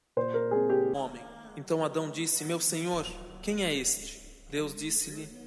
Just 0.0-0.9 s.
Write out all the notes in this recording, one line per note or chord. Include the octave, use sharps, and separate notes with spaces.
A#2 C5
A#4
G#3 C4 G#4
G4